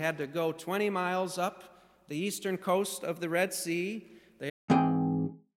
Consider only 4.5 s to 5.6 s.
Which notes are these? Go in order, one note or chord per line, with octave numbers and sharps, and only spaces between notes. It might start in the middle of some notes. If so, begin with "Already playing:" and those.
G#2 E3 C4 G#4 G5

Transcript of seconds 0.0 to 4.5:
had to go 20 miles up the eastern coast of the Red Sea. They